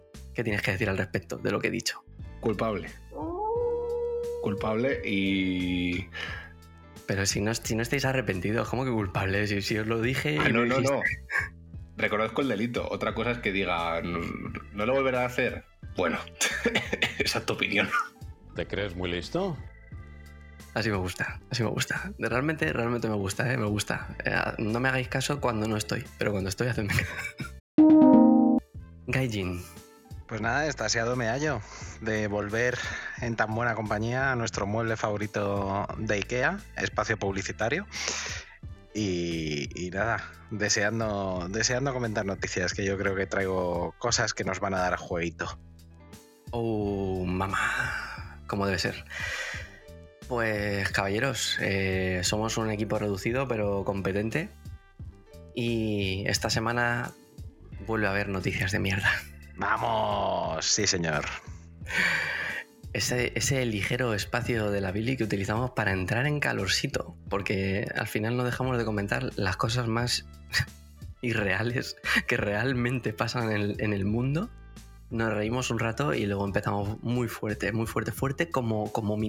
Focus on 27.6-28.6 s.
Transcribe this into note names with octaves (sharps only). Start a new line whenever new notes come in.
D#4
D#4
C4
A#3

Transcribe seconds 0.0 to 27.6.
¿qué tienes que decir al respecto de lo que he dicho? Culpable. Culpable y. Pero si no, si no estáis arrepentidos, ¿cómo que culpables? Si, si os lo dije... Ah, y no, no, no. Reconozco el delito. Otra cosa es que diga, no, no lo volverá a hacer. Bueno, esa es tu opinión. ¿Te crees muy listo? Así me gusta, así me gusta. Realmente, realmente me gusta, ¿eh? me gusta. Eh, no me hagáis caso cuando no estoy, pero cuando estoy, hacedme caso.